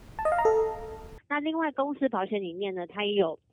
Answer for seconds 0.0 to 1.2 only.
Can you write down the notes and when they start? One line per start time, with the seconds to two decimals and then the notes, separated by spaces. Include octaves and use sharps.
0.19 A5
0.25 D#5
0.32 F5
0.38 A#5
0.45 A4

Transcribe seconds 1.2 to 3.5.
那另外公司保险里面呢，它也有。